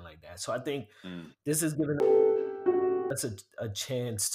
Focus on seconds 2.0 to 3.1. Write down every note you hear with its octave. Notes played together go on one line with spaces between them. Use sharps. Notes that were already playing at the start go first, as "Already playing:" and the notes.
Already playing: G4 A4 B4
F#4